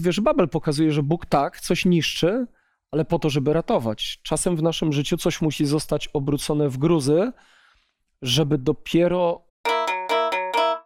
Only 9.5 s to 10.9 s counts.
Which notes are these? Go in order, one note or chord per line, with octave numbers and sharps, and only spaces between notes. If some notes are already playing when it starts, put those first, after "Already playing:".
A#3 E4
F#3
A#3 E4
F#3
A#3 E4